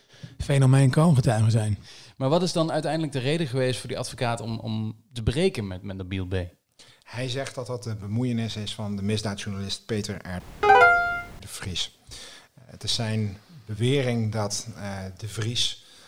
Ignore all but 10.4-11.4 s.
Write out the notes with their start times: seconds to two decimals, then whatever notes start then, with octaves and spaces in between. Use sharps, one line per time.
10.63 G#4
10.69 G5
10.75 B4
10.81 F5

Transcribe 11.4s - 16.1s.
de Vries. Het is zijn bewering dat uh, de Vries